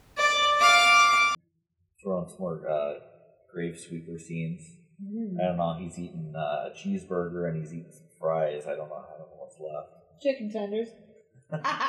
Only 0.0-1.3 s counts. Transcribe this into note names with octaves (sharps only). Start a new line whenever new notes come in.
D5
F5 D6